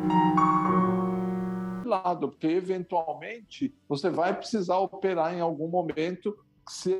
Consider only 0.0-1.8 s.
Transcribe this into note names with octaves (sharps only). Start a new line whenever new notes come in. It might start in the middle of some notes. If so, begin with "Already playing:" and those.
Already playing: F2 D#3 F#3
A#5
C#6
A#2 F#3 C#6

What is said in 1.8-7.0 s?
lado, porque eventualmente você vai precisar operar em algum momento se